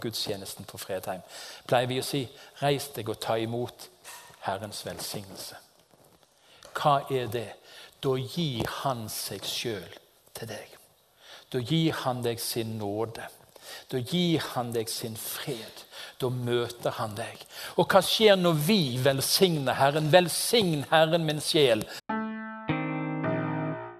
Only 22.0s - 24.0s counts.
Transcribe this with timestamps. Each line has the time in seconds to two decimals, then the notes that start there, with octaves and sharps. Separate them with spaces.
22.09 A3
22.69 D#3 C4 D4
23.24 A#1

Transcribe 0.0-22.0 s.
gudstjenesten på Fredheim? Pleier vi å si 'reis deg og ta imot Herrens velsignelse'? Hva er det? Da gir Han seg sjøl til deg. Da gir Han deg sin nåde. Da gir Han deg sin fred. Da møter Han deg. Og hva skjer når vi velsigner Herren? Velsign Herren min sjel,